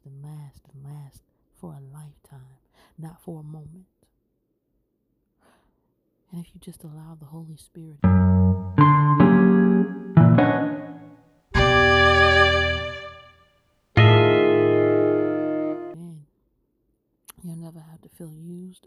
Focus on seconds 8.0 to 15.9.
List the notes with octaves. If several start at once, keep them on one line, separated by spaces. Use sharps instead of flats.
F#2
D3 C6
F#3 A#3 C#4 G4 G#4
A#2 E3
C#4 D4 B4 C#5 D#5 F#5
E2 B2 G4 D5 G#6
A2 D#3 F4 G#4 D#5 E5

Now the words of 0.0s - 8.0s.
and lasts and lasts for a lifetime, not for a moment. And if you just allow the Holy Spirit